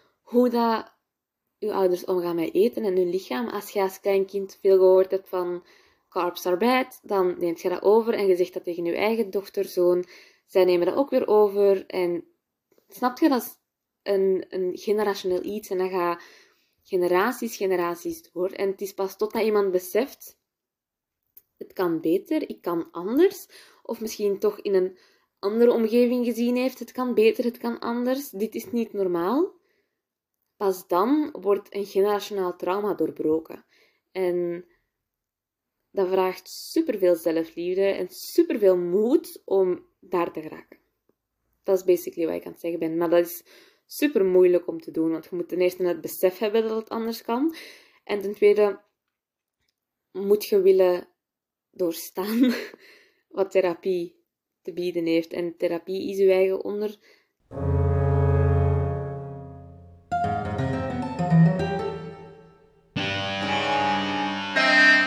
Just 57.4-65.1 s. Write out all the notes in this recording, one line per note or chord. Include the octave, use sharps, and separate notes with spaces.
F2 C#3
F5
G#2
G#2
C3
C4
B3
A5
F3
E3
F#3
G4
A4
D4 G4
G#2 C#3
C4 D#5 E5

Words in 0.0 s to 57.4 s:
hoe dat uw ouders omgaan met eten en hun lichaam. Als je als klein kind veel gehoord hebt van carbs are bad, dan neemt je dat over en je zegt dat tegen je eigen dochter, zoon. Zij nemen dat ook weer over. En snap je, dat is een, een generationeel iets en dat gaat generaties, generaties door. En het is pas totdat iemand beseft, het kan beter, ik kan anders. Of misschien toch in een andere omgeving gezien heeft, het kan beter, het kan anders. Dit is niet normaal. Pas dan wordt een generationaal trauma doorbroken. En dat vraagt superveel zelfliefde en superveel moed om daar te geraken. Dat is basically wat ik aan het zeggen ben. Maar dat is super moeilijk om te doen, want je moet ten eerste het besef hebben dat het anders kan. En ten tweede moet je willen doorstaan wat therapie te bieden heeft. En therapie is je eigen onder,